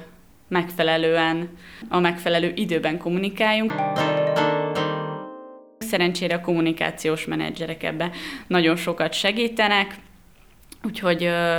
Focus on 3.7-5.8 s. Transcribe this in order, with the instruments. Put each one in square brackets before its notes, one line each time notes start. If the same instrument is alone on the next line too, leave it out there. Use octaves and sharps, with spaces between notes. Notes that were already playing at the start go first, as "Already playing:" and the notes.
Already playing: [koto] C3 D#3 G3 D4
[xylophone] G5
[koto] D#3 G3 C4 F4 A4 [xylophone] D#5
[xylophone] D5
D5
D#5
[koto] D#3 A#3 D4 A4 [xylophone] D5
[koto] D#3 G3 C4